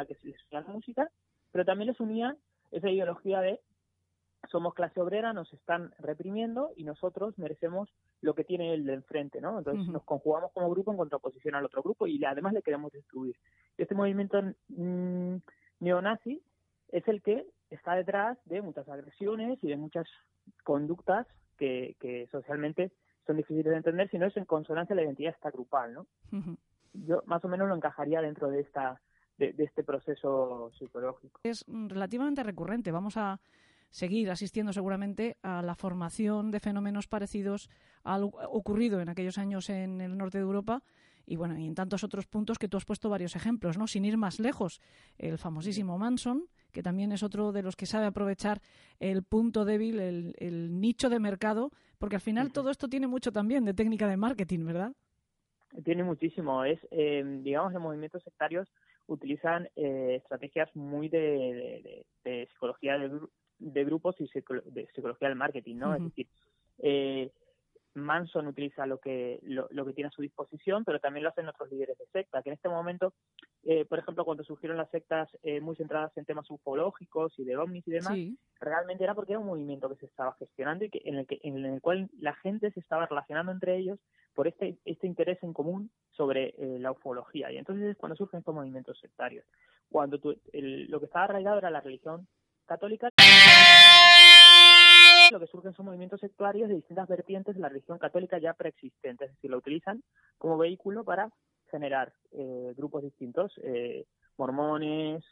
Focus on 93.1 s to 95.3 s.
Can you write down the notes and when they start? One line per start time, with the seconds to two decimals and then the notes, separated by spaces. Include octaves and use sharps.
93.20 G3
93.48 F4